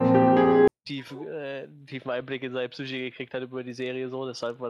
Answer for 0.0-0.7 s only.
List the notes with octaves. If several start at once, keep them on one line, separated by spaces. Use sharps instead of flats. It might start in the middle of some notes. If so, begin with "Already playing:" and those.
Already playing: A#2 F3 C4
G4
G#4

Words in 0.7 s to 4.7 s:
tief, äh, tiefen Einblick in seine Psyche gekriegt habe über die Serie, so, deshalb war